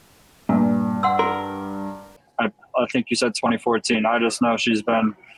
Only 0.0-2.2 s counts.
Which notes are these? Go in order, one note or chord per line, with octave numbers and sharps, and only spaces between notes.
G2 A#2
F#5 C6 E6
A#4 C6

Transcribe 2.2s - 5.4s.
I, I think you said 2014. I just know she's been